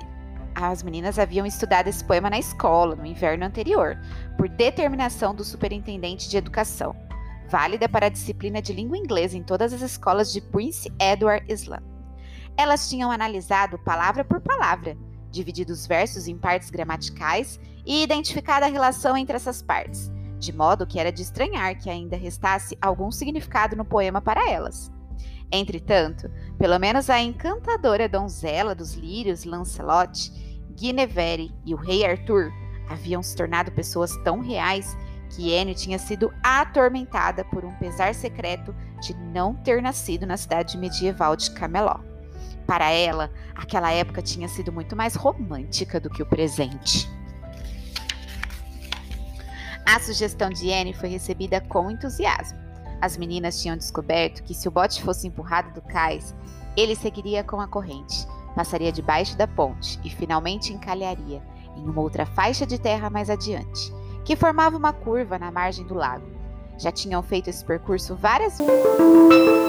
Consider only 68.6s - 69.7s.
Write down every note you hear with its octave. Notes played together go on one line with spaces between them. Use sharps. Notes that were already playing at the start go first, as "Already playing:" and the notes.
Already playing: D4
C5
A4
E4
E4
C5 E6
A4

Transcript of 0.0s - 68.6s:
as meninas haviam estudado esse poema na escola, no inverno anterior, por determinação do superintendente de educação, válida para a disciplina de língua inglesa em todas as escolas de Prince Edward Island. Elas tinham analisado palavra por palavra, dividido os versos em partes gramaticais e identificado a relação entre essas partes, de modo que era de estranhar que ainda restasse algum significado no poema para elas. Entretanto, pelo menos a encantadora donzela dos lírios, Lancelot, Guinevere e o rei Arthur haviam se tornado pessoas tão reais que Anne tinha sido atormentada por um pesar secreto de não ter nascido na cidade medieval de Camelot. Para ela, aquela época tinha sido muito mais romântica do que o presente. A sugestão de Anne foi recebida com entusiasmo. As meninas tinham descoberto que se o bote fosse empurrado do cais, ele seguiria com a corrente passaria debaixo da ponte e finalmente encalharia em uma outra faixa de terra mais adiante, que formava uma curva na margem do lago. Já tinham feito esse percurso várias